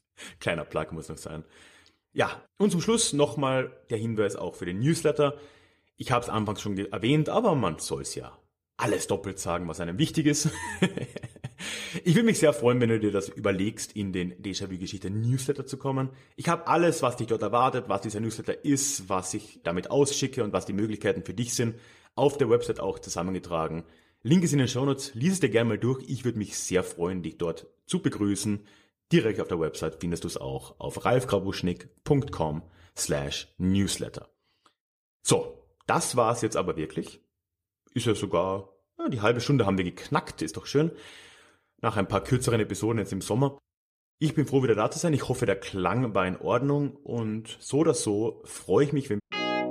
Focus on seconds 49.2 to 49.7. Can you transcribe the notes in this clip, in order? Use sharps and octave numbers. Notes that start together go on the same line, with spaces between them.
B2 F#3 B3 D#4 G#4